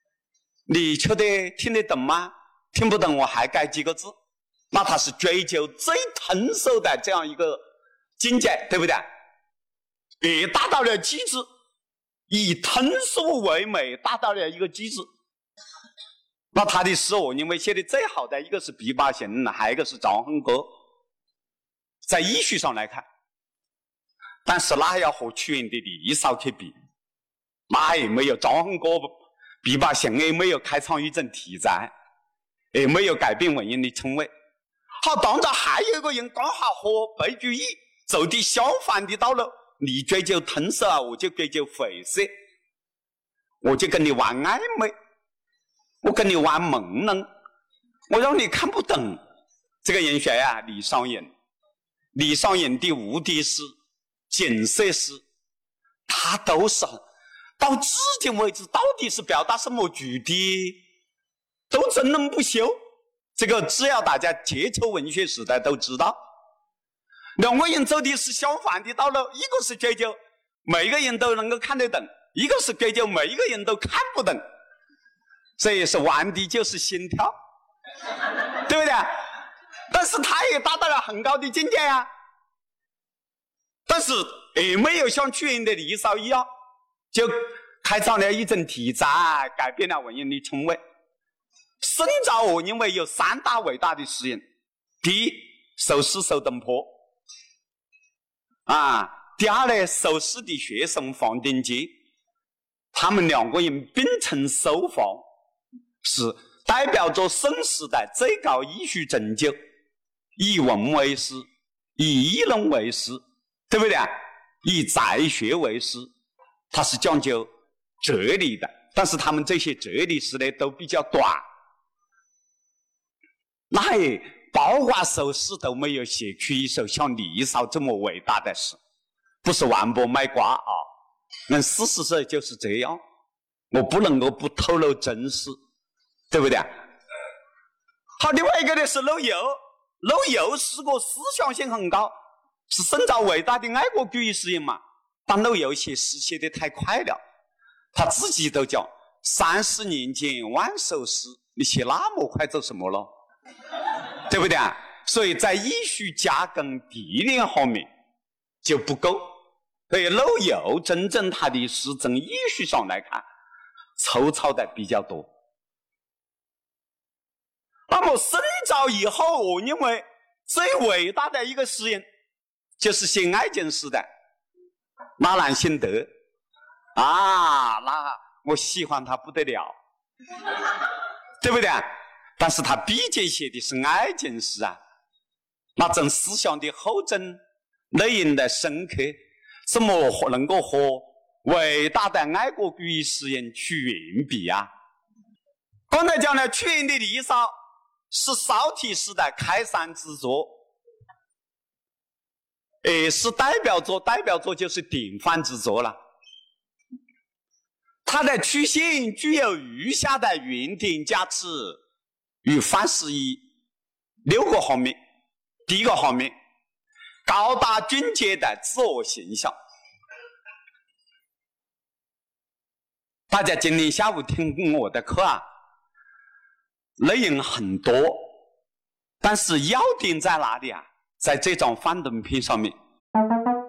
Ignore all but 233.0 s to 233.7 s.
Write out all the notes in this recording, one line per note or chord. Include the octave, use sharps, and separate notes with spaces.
A3
A#3
B3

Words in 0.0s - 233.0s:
你觉得听得懂吗？听不懂我还改几个字。那他是追求最通俗的这样一个境界，对不对？也达到了极致，以通俗为美，达到了一个极致。那他的诗，我认为写的最好的一个是琵琶行，还有一个是长恨歌。在医学上来看，但是那要和屈原的《离骚》去比，那也没有张衡歌、琵琶行也没有开创一种题材，也没有改变文人的称谓。好，当然还有一个人刚好和白居易走的相反的道路。你追求通俗啊，我就追求晦涩，我就跟你玩暧昧。我跟你玩朦胧，我让你看不懂。这个人谁啊？李商隐。李商隐的无敌诗、景色诗，他都是到至今为止，到底是表达什么主题，都争论不休。这个只要大家接触文学时代都知道，两个人走的是相反的道路，一个是追求每个人都能够看得懂，一个是追求每一个人都看不懂。这也是玩的就是心跳，对不对？但是他也达到了很高的境界呀。但是也没有像屈原的《离骚》一样，就开创了一种题材，改变了文人的称谓。宋朝我认为有三大伟大的诗人：第一，首诗苏东坡；啊，第二呢，受诗的学生黄庭坚。他们两个人并称收放。是代表着宋时代最高艺术成就，以文为师，以议论为师，对不对？以才学为师，他是讲究哲理的。但是他们这些哲理诗呢，都比较短，那也包括首诗都没有写出一首像《离骚》这么伟大的诗，不是王婆卖瓜啊！那事实上就是这样，我不能够不透露真实。对不对？好，另外一个呢是陆游，陆游是个思想性很高，是深造伟大的爱国主义诗人嘛。但陆游写诗写的太快了，他自己都讲三十年间万首诗，你写那么快做什么了？对不对啊？所以在艺术加工提炼方面就不够。所以陆游真正他的诗从艺术上来看，粗糙的比较多。那么宋朝以后，我认为最伟大的一个诗人，就是写爱情诗的纳兰辛德啊，那我喜欢他不得了，对不对？但是他毕竟写的是爱情诗啊，那种思想的厚重、内容的深刻，怎么能够和伟大的爱国主义诗人屈原比啊？刚才讲了屈原的《离骚》。是少体诗的开山之作，也是代表作，代表作就是典范之作了。它的曲线具有余下的原点加持与范式一六个方面。第一个方面，高大俊杰的自我形象。大家今天下午听我的课啊。内容很多，但是要点在哪里啊？在这张幻灯片上面，